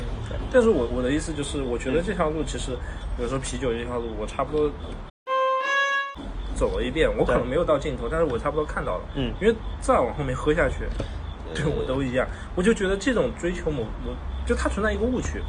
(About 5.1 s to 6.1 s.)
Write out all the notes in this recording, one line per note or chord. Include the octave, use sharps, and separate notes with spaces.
C5
C#5